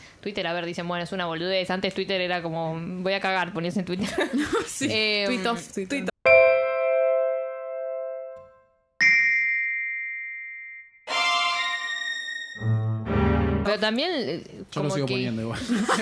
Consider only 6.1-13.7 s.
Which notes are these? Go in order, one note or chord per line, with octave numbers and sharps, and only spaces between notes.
C5 E5 D7
A#6 C7 D7
F5 C6 D6 E6
A#6
A2
D#2 G#2 C#3 G3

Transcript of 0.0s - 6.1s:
Twitter, a ver, dicen, bueno, es una boludez. Antes Twitter era como, voy a cagar, ponías en Twitter. Sí, Eh, tweet off, tweet off.